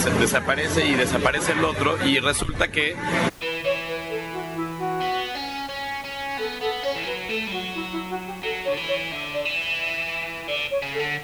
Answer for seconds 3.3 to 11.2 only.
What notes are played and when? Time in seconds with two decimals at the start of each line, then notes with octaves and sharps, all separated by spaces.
3.41 E3 B4
3.64 E3 C#5
3.87 B4
4.09 A4
4.32 F#4
4.55 E4
4.78 F#4
5.00 B3
5.35 C#4
5.69 C#4
6.04 C#4
6.37 B3 A4
6.60 B3 A4
6.83 C#4 C#5
6.95 E3
7.06 F#3 B4
7.29 A3 A4
7.47 G3
7.51 F#3 F#4
7.74 E4
7.91 E4
8.09 F#4
8.26 G4
8.43 F#3 A4
8.65 C#5
8.68 D3
8.77 E3
8.88 C#5
9.11 D3 E5
9.34 D5
9.45 E3
9.80 E5
10.48 D3 D5
10.71 C#5
10.82 C#3
10.93 A4
10.99 D3